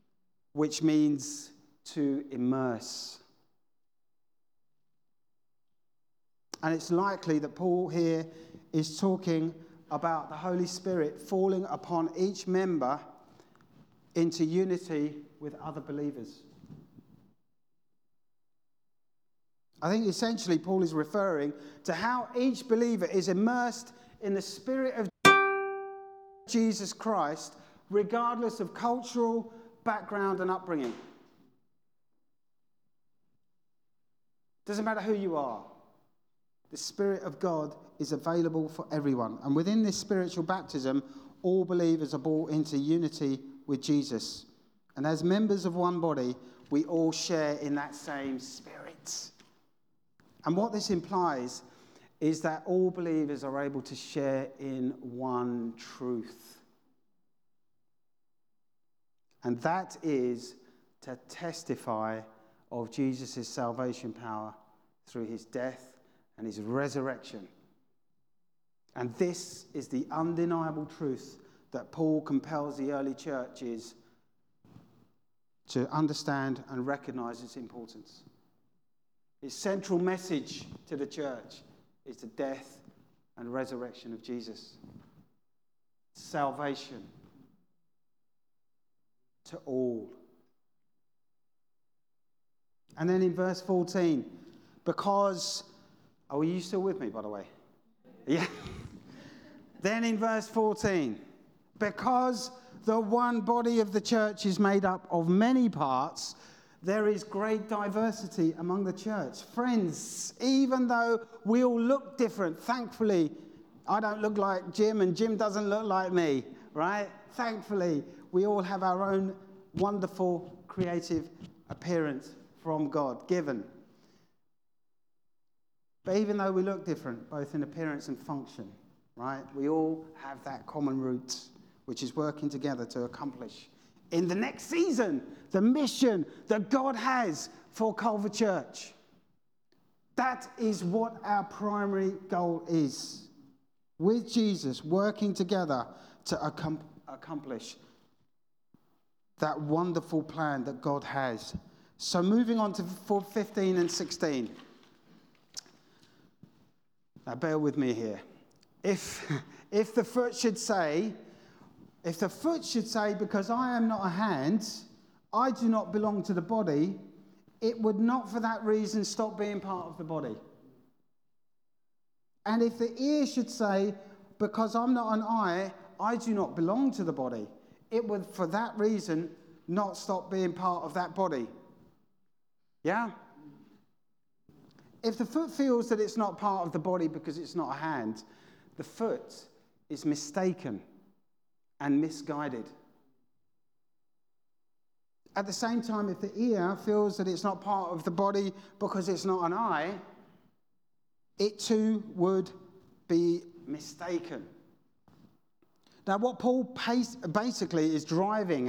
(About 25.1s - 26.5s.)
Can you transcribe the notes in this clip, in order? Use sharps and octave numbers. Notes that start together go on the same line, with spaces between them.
G4